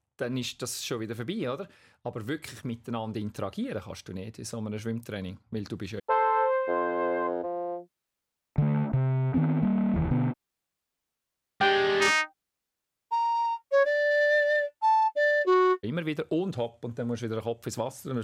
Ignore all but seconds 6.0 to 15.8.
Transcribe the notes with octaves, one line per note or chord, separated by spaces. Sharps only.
A4 C5
F2
F3
D3 A3
C3
D#3 F3 B3 C4
G3 A#3
F1 D#2 E3
B2 D3 B3
G#3 D4 G4 G5
D#4
A#5
C#5
D5
A5
D5
F#4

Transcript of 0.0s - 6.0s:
dann ist das schon wieder vorbei, oder? Aber wirklich miteinander interagieren kannst du nicht in so einem Schwimmtraining, weil du bist ja